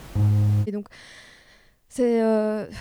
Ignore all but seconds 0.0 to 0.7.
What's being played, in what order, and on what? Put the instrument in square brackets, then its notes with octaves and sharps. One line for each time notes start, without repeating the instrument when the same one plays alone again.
[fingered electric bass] G#2